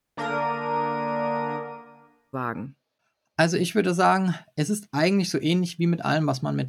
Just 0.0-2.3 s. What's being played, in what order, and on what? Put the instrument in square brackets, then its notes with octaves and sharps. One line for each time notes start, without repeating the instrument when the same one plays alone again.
[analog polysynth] D3 A#3 D4 A#4 D#6 D#7